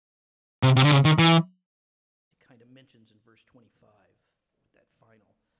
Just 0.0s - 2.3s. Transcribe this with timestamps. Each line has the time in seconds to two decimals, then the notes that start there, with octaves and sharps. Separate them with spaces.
0.63 C3
0.76 C3
0.84 D3
0.92 C#3
1.05 D#3
1.18 E3